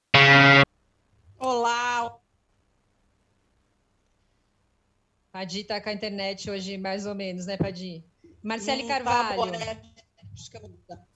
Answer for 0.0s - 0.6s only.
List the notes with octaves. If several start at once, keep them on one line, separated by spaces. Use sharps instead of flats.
C#3